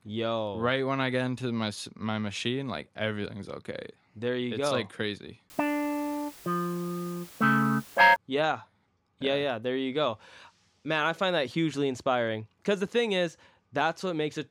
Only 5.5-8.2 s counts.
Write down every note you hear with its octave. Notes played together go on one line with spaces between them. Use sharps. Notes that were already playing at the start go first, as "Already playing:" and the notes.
D4
F3
C#3 A3
C5 C#5 F5 G#5 A#5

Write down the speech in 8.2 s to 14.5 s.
Yeah. Yeah, Yeah. yeah, there you go. Man, I find that hugely inspiring. Because the thing is, that's what makes a